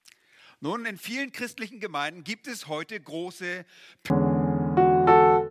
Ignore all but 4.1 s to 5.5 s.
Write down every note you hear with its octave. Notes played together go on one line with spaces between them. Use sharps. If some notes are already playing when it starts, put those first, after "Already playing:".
Already playing: E2 D3 G#3 C#4
F#4
F#4 A4